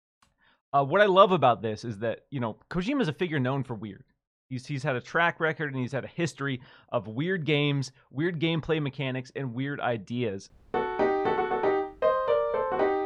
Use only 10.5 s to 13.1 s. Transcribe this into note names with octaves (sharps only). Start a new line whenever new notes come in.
F#4 A4
D#4 G4
F#4 A4
F#4 A4
F#4 A4
D#4 G4
C5 D#5
A#4 D5
A4 C5
F#4
D#4 G4